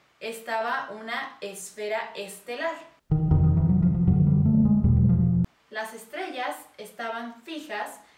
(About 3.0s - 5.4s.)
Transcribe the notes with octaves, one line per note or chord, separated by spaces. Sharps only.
D#3
F2 C3 D#3
D#3
E3
F#3
F3
F3
F#2 D3 F#3
G3
A3
G#3
E2 B2 G3
F#3
F3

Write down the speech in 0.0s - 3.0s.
estaba una esfera estelar.